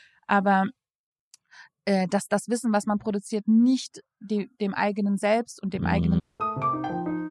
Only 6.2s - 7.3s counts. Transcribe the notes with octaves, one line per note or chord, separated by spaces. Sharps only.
A3 D#6
C3
D6
D#4
G5
F3
D#4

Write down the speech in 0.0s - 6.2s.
Aber äh, dass das Wissen, was man produziert, nicht de dem eigenen Selbst und dem eigenen